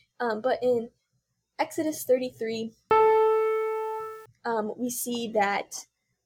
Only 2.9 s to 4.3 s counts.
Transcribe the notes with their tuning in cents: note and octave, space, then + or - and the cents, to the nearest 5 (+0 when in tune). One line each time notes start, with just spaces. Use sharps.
A4 -5